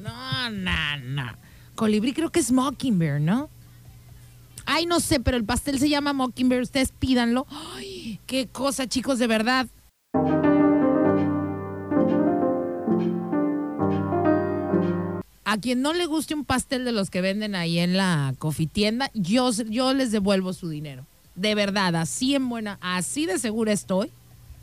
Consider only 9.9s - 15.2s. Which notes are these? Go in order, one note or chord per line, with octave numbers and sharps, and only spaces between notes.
F2 D#3
D#4
D4
D4
C4
D#4
G2 D#3 D4
D4
A2 F3 C4
D4
D#4
F4
C4
A2 F3
D4
G2 D#3
F4
D#4
G2 F3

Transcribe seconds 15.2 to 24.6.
A quien no le guste un pastel de los que venden ahí en la cofitienda, yo, yo les devuelvo su dinero. De verdad, así en buena, así de segura estoy.